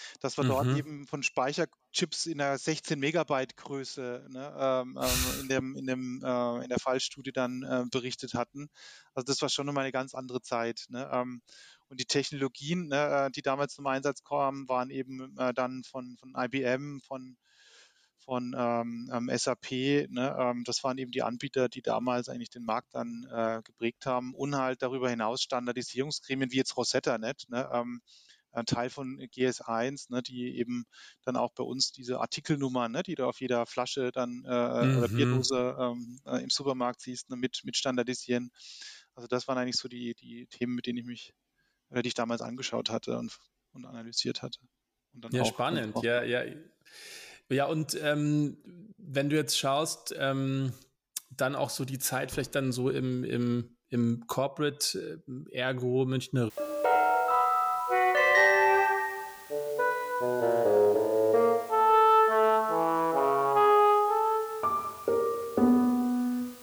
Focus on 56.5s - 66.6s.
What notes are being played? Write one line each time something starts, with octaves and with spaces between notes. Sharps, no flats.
D#4 D5
A#4 B4 E5 F#5 A#5 F6
F#5 B5 D#6 E6
F#4 B4 F#5
C5 D5 B6
G4 A5 A#6
D3
B4
B2
A#2
G#2
A2
A#3
A4
A3
E3
C#3
G#4
A4
D6
A#4
B3